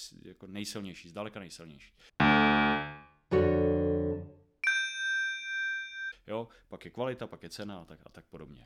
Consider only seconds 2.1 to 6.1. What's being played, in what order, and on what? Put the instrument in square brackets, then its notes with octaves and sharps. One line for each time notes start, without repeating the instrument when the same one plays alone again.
[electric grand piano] D2
[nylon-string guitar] F2 D3 F#4 C#5
[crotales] G6 D7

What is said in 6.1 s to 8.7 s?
Jo, pak je kvalita, pak je cena a tak, a tak podobně.